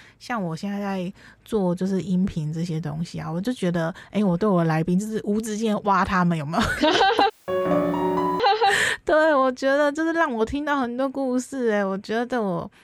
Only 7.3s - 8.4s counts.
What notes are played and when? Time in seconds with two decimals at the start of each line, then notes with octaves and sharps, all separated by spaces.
7.48 F#3 C#5
7.65 A#1
7.71 D5
7.82 A#1
7.94 A#5
8.00 F#3
8.17 B5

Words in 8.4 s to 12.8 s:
对，我觉得就是让我听到很多故事、欸，哎，我觉得我。